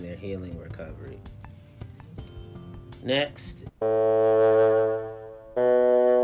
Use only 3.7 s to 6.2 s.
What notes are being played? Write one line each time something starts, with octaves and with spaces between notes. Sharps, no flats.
A2
B2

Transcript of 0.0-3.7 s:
their healing recovery. Next